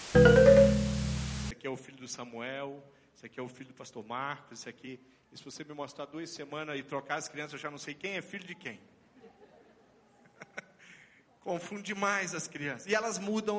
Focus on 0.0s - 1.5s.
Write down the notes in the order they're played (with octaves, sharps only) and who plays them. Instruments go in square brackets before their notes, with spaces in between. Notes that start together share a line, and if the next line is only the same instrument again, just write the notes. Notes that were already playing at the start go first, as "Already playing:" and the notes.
[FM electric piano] C#2 C3 E3 G#3 [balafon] B4
[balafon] A#4
C5
C#5
C#5